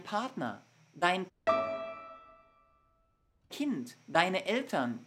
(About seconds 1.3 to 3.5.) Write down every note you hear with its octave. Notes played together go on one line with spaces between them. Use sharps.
E5 D6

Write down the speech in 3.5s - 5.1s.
Kind, deine Eltern,